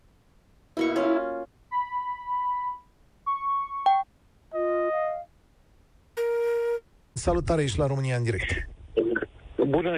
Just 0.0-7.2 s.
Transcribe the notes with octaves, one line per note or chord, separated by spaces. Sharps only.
B2 A#3 E4 C#6
C#4 F4 F5
B5
C#6
G5
F4 D#5
F5
A#4